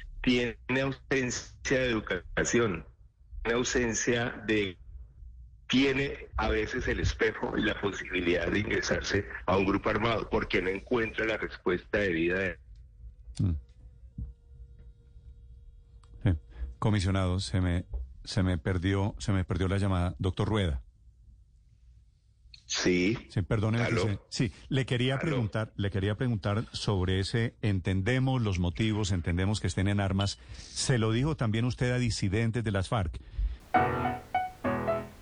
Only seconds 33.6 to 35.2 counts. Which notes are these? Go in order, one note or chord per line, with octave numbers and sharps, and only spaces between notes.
F#1 E2 B2 F#5
F#5
F#5
E2 B2 G#3 C#5
E5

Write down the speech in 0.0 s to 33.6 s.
tiene ausencia de educación, tiene ausencia de tiene a veces el espejo y la posibilidad de ingresarse a un grupo armado porque no encuentra la respuesta debida. De... Mm. Comisionado, se me, se me perdió, se me perdió la llamada. Doctor Rueda. Sí. Sí, perdóneme. sí, le quería preguntar, le quería preguntar sobre ese entendemos los motivos, entendemos que estén en armas. Se lo dijo también usted a disidentes de las FARC.